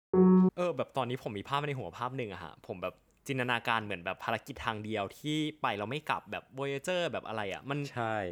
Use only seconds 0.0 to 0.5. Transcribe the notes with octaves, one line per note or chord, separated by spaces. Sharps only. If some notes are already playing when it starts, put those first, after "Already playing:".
F#3